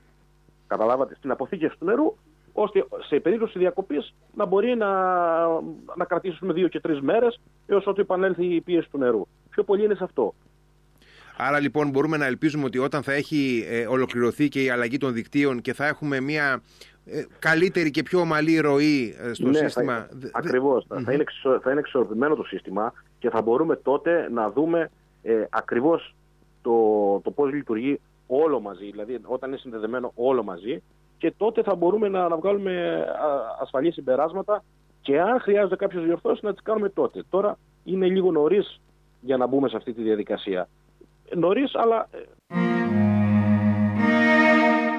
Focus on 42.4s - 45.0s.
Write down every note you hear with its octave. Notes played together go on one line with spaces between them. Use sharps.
F3 A#3
G#2
A#3 D#4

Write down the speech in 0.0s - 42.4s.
Καταλάβατε, στην αποθήκευση του νερού, ώστε σε περίπτωση διακοπής να μπορεί να, να κρατήσουμε δύο και τρεις μέρες έως ότου επανέλθει η πίεση του νερού. Πιο πολύ είναι σε αυτό. Άρα λοιπόν μπορούμε να ελπίζουμε ότι όταν θα έχει ε, ολοκληρωθεί και η αλλαγή των δικτύων και θα έχουμε μια ε, καλύτερη και πιο ομαλή ροή ε, στο ναι, σύστημα. Θα, δε- δε- ακριβώς. Θα, Μμμ. θα, είναι εξισο- θα είναι εξισορροπημένο το σύστημα και θα μπορούμε τότε να δούμε ε, ακριβώς το, το πώς λειτουργεί όλο μαζί. Δηλαδή όταν είναι συνδεδεμένο όλο μαζί και τότε θα μπορούμε να, να βγάλουμε α, ασφαλή συμπεράσματα και αν χρειάζεται κάποιες διορθώσεις να τις κάνουμε τότε. Τώρα είναι λίγο νωρίς για να μπούμε σε αυτή τη διαδικασία. Νωρίς, αλλά ε,